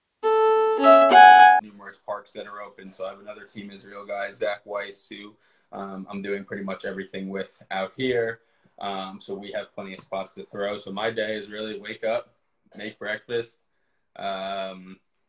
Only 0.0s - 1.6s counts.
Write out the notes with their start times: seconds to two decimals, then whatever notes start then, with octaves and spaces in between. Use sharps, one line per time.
0.23 A4
0.79 C#4 E5
1.11 F#5 G#5